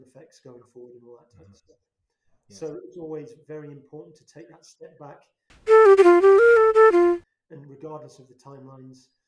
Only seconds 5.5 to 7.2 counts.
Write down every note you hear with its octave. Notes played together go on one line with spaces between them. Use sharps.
A4
G4
G4
F4
G4
A#4
A4
A4
F4